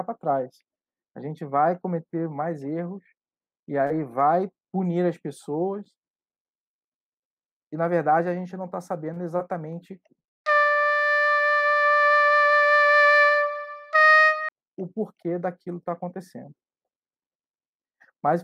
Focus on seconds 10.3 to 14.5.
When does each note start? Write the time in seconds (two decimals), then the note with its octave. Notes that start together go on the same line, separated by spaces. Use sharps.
10.48 D5
13.94 D#5